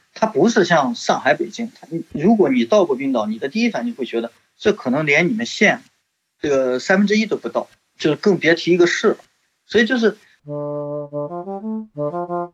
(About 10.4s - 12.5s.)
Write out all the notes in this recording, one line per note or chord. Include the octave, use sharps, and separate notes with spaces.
D3
D3
F3
G3
A3
D3
F3
F3